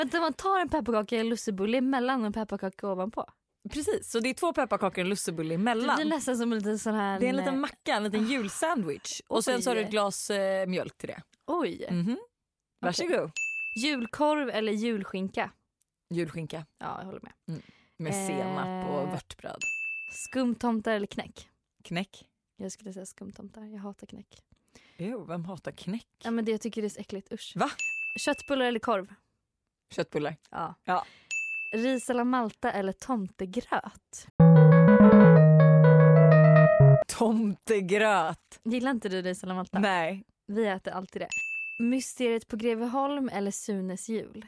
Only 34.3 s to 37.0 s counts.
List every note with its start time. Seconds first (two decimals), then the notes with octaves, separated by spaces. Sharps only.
34.40 E3 C#5
34.55 D#3 B4
34.72 E3 C#5
34.88 G#3 B4
35.00 G#3
35.04 A4
35.12 G#3 C#5
35.20 E3 B4
35.36 D#3 D#5
35.60 C#5
35.84 B4
36.00 C#5
36.16 E5
36.32 D#5
36.44 E5
36.56 D#5
36.80 C#3